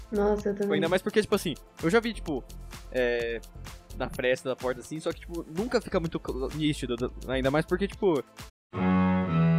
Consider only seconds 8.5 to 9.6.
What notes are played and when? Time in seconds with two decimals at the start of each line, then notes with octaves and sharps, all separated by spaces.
8.73 F#2 F#3
9.26 E2 E3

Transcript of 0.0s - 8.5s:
Nossa, eu também. Ainda mais porque, tipo assim, eu já vi, tipo, é, na fresta da porta assim, só que, tipo, nunca fica muito nítido. do- Ainda mais porque, tipo,